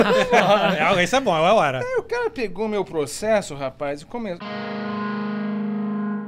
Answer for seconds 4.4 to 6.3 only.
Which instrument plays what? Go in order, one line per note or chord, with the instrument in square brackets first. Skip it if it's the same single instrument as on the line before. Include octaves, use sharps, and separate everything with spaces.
[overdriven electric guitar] G#3 A#3